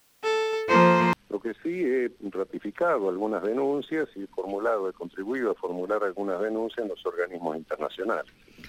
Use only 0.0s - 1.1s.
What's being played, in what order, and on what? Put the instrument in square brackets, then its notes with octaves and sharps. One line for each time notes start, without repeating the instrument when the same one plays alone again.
[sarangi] A4
[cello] F3 A#3 [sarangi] C5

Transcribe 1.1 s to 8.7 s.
Lo que sí he ratificado algunas denuncias y he formulado, he contribuido a formular algunas denuncias en los organismos internacionales.